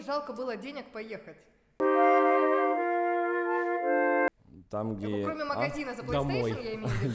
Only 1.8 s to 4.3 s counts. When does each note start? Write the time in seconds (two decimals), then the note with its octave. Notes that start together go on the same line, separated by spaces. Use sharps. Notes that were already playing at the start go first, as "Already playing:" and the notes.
Already playing: D#4 G4 C5
1.96 F5
2.22 F5
2.40 D#5
2.57 F5
2.75 F4 A#4
3.45 A5
3.62 F5
3.80 D4 F4 A4 C5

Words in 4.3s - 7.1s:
Там, где... Ну, кроме а? магазина за PlayStation, Домой. я имею в виду.